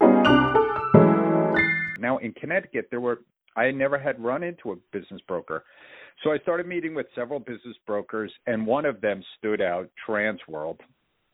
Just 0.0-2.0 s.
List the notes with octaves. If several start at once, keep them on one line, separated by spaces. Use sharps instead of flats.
G3 B3 C#4 D#4 F4 G#4
C2 C3 D4 D6 F#6 F7
G#4 A4
E6
E3 F#3 G#3 A3 C#4 E4
F#6 A6 C7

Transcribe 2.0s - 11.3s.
Now in Connecticut, there were I never had run into a business broker, so I started meeting with several business brokers, and one of them stood out, Transworld.